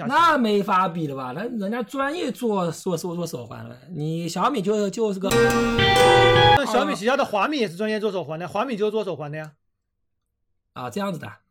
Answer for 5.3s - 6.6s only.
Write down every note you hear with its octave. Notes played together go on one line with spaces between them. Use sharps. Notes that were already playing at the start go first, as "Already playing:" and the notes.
A#3 C4
A#3
G4
A#2 G#4 B4
G#5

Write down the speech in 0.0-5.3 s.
那没法比了吧？那人家专业做做做做手环了，你小米就就是个。